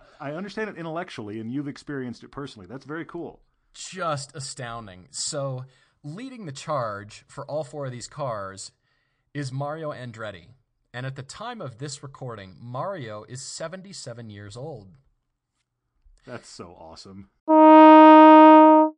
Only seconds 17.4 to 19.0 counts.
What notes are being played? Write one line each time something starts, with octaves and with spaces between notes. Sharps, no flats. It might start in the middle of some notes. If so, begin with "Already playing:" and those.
D#4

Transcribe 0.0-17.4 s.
I, I understand it intellectually, and you've experienced it personally. That's very cool. just astounding. So leading the charge for all four of these cars is Mario Andretti. And at the time of this recording, Mario is 77 years old. That's so awesome.